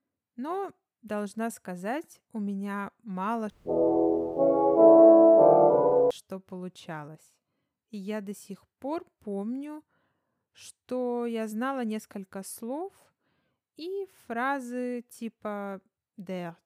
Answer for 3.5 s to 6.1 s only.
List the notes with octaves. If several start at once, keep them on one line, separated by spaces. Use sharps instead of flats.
E2 B2
C#3 E3 C#4
D3 A3 E4
D3 D#3 F3 G3
C#3 B4